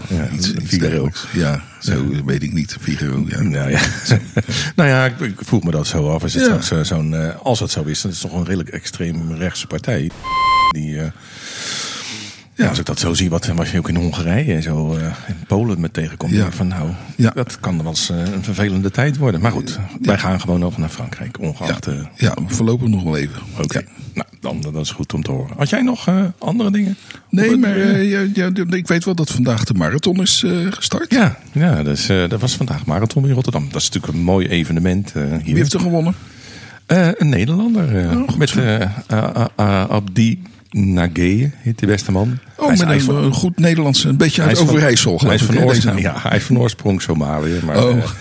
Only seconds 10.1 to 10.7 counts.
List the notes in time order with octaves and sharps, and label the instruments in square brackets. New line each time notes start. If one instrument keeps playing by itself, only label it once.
[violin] C6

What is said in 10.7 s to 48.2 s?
Die, ja. Als ik dat zo zie, wat was je ook in Hongarije en zo eh, in Polen met tegenkomt. Ja. Van, nou, Ja. dat kan wel eens eh, een vervelende tijd worden. Maar goed, wij gaan gewoon nog naar Frankrijk, ongeacht. eh, Ja, voorlopig nog wel even. Oké, nou, dan, dat is goed om te horen. Had jij nog eh, andere dingen? Nee, maar eh, ik weet wel dat vandaag de marathon is eh, gestart. Ja, ja dus, eh, dat was vandaag marathon in Rotterdam. Dat is natuurlijk een mooi evenement eh, hier. Wie heeft er gewonnen? Eh, een Nederlander. eh, Oh, goed met eh, Abdi Nageye, heet de beste man. Oh, Hij is- een, van- een goed Nederlands, een beetje uit Overijssel. Hij is van, oorsprong, ja, hij is van oorsprong Somalië, maar Oh, eh,